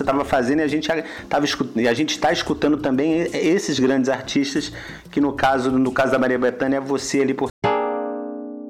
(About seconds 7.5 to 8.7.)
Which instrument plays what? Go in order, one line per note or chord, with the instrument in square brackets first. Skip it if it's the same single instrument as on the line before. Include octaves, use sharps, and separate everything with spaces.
[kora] A#3 C4 D4 G#4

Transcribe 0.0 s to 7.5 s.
estava fazendo e a gente tava a gente está escutando também esses grandes artistas que no caso no caso da Maria Bethânia é você ali por